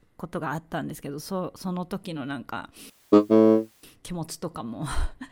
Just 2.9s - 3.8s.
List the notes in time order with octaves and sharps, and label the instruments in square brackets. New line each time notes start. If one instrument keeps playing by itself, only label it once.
[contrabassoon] G#2
A2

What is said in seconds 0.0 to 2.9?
ことがあったんですけどそその時のなんか